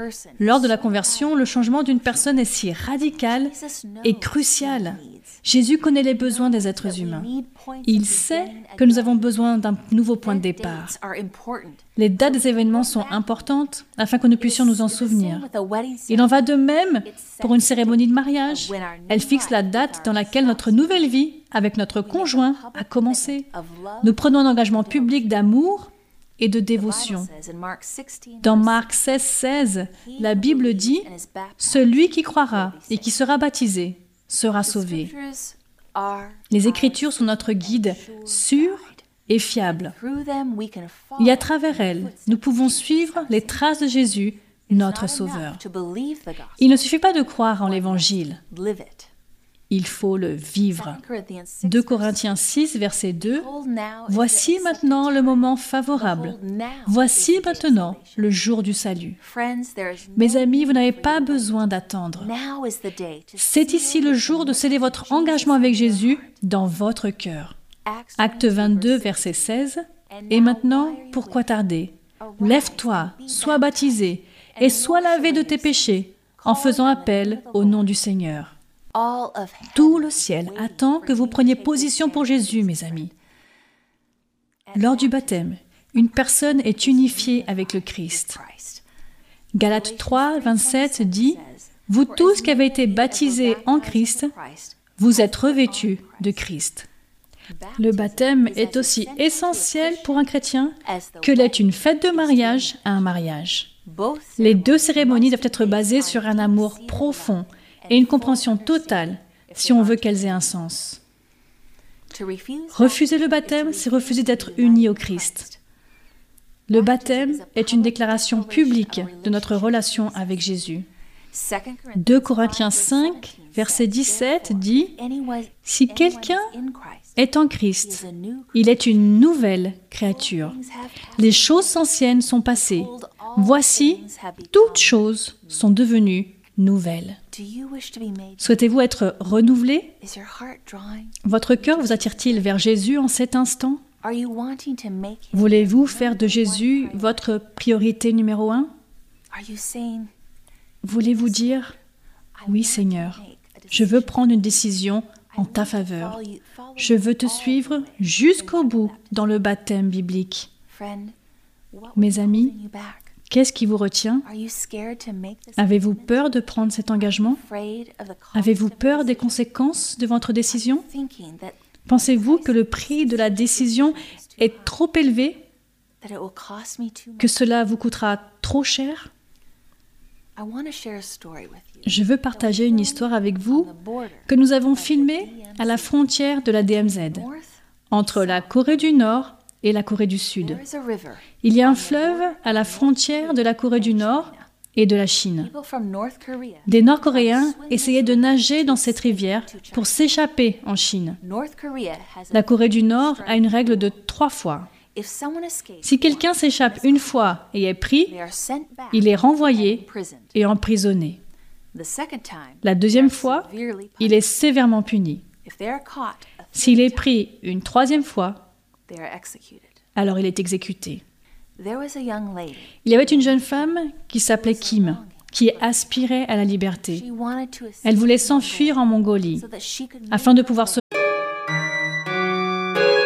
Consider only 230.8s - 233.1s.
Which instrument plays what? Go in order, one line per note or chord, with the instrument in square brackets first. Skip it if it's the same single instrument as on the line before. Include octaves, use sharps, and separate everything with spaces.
[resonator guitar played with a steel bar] G#4 D5
[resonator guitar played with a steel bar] D#3 [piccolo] B6
[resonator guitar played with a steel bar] F#3 [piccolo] D6
[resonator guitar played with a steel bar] G#4 B4 C#5 [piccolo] G#5